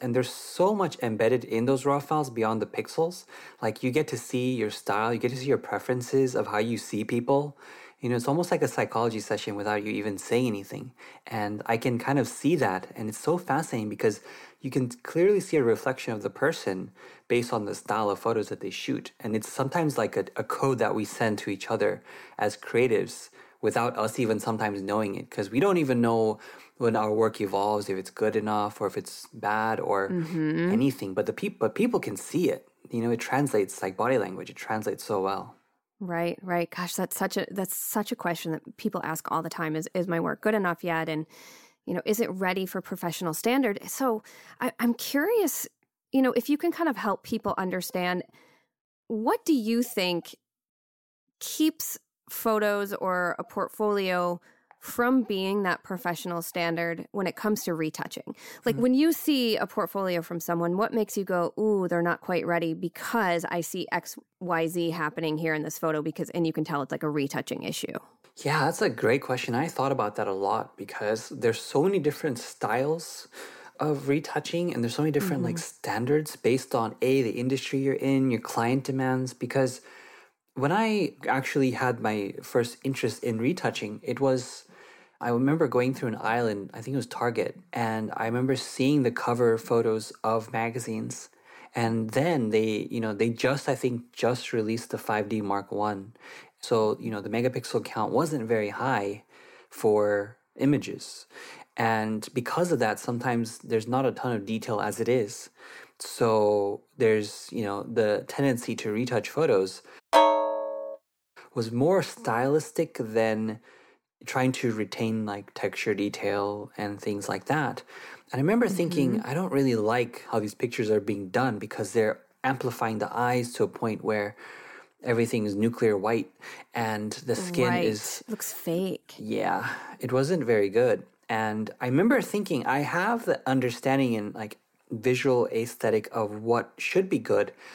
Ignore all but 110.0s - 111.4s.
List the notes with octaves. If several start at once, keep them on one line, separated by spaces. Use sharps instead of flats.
A3 D#4 C#5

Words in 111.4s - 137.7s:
was more stylistic than trying to retain like texture detail and things like that. And I remember mm-hmm. thinking, I don't really like how these pictures are being done because they're amplifying the eyes to a point where everything is nuclear white and the skin right. is looks fake. yeah, it wasn't very good. And I remember thinking, I have the understanding and like visual aesthetic of what should be good.